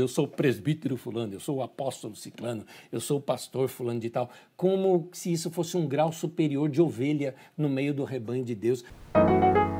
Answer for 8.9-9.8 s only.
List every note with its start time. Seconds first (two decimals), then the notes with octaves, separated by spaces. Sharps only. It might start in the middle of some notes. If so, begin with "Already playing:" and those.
9.15 F#2 E3 A3 D#4 D#5
9.28 F#4 F#5
9.42 F#4 F#5
9.55 G#4 G#5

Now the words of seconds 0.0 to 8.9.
Eu sou o presbítero fulano, eu sou o apóstolo ciclano, eu sou o pastor fulano de tal. Como se isso fosse um grau superior de ovelha no meio do rebanho de Deus.